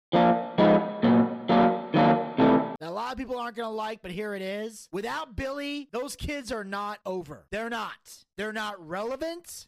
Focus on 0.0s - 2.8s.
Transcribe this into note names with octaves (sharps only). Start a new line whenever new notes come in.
F3 A#3 D4
F3 G#3 B3 D#4
A#2 F#3 B3
F#3 A#3 D4
D#3 F#3 A#3 D4
C3 E3 A3 D4